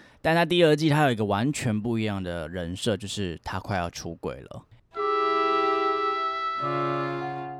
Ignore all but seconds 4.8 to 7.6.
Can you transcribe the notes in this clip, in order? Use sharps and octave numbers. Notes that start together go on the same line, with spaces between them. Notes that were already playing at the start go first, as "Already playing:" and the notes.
E4 G4 G#4 E5 D6
C#3 F4 D5 D6
F#5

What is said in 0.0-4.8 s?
但他第二季他有一个完全不一样的人设，就是他快要出轨了。